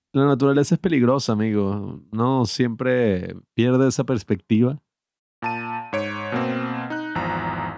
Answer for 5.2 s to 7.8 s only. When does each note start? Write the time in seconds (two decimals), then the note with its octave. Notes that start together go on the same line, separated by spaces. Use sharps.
5.42 A#2 A5 D#7
5.93 G#2 C#5 D7
6.32 B2 A#3 C4
6.90 D#4 F#6
7.15 G#1 E2 F3 A#5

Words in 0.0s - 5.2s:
La naturaleza es peligrosa, amigo. No siempre pierde esa perspectiva.